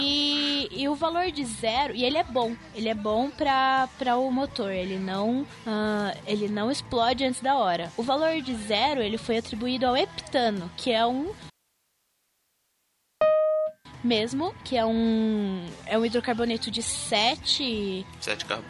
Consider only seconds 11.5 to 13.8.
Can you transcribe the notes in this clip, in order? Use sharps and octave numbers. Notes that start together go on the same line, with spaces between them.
D#5